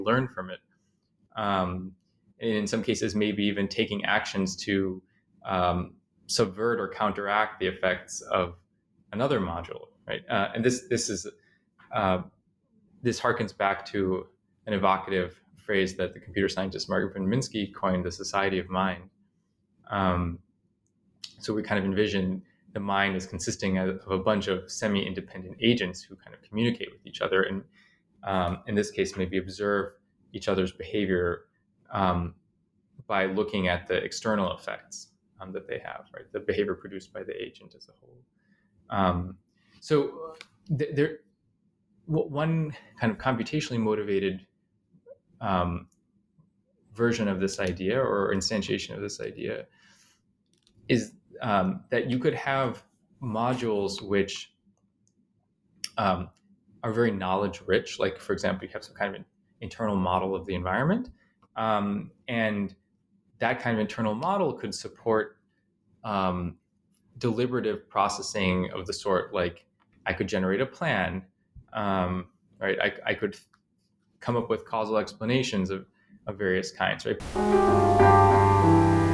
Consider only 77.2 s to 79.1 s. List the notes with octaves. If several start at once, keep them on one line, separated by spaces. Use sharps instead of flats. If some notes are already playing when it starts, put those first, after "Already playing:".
G#3 F#4
G4
G2 F4
F4
G2 G4
G2
E3